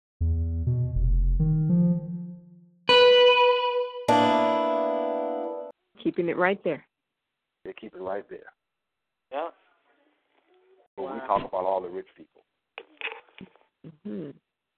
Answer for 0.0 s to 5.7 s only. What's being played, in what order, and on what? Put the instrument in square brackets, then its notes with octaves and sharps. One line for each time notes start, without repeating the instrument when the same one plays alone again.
[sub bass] E2
B2
F1
D#3
F3
[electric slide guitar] B4
[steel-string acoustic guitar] A#3 B3 D4 E4